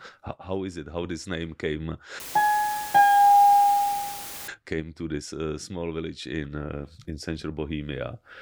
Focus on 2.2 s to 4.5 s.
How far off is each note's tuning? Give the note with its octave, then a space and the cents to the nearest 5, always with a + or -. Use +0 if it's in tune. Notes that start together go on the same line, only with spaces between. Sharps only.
G#5 +20
G#5 -40